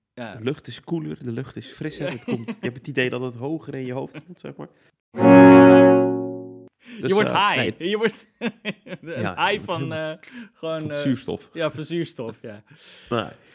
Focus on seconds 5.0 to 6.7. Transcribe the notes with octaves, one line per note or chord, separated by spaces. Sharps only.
A#2 F#3 C#4